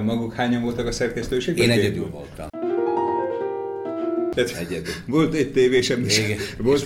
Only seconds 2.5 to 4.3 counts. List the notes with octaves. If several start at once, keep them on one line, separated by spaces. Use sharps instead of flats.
E4
F4
G4
A#4
G#5
A#5
A#5
C5
A#4
G4
E4
F4
F4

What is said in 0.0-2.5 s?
maguk hányan voltak a szerkesztőségben? Én egyedül voltam.